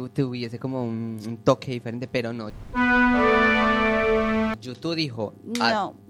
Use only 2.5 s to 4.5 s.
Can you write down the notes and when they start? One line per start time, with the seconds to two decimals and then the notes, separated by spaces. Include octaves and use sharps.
2.74 B3 B4
3.14 A3 D5
3.54 A3